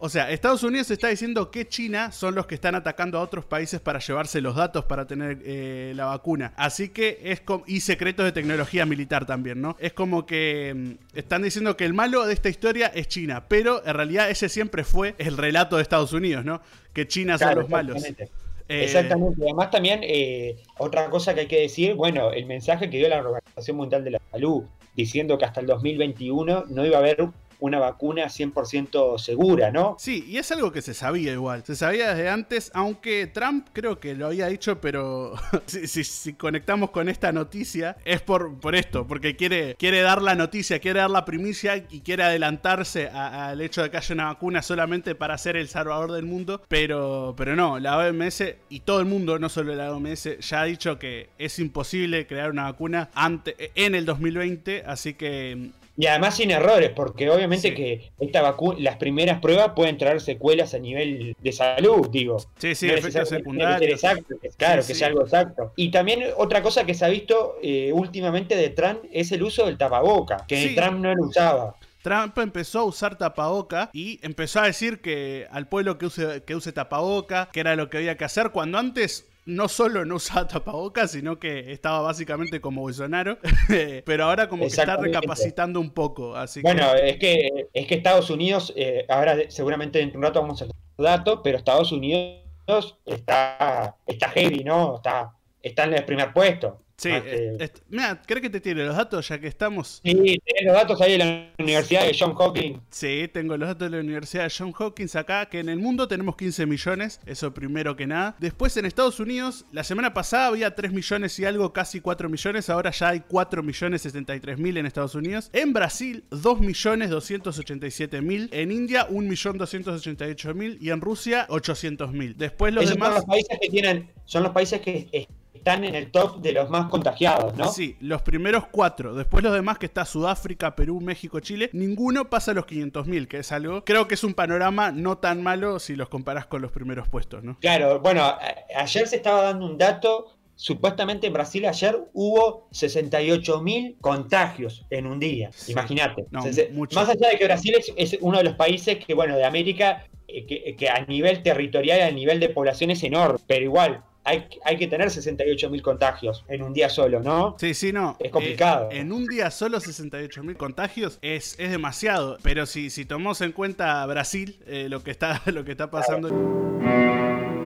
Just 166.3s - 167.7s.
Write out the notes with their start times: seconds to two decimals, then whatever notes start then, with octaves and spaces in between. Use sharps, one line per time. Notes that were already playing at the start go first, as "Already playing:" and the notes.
Already playing: F1 E2 C3 G3 D4
166.82 B2
167.46 E3